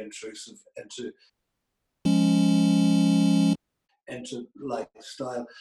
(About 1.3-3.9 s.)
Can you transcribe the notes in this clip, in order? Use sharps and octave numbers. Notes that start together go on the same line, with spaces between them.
F3 G#3 C#4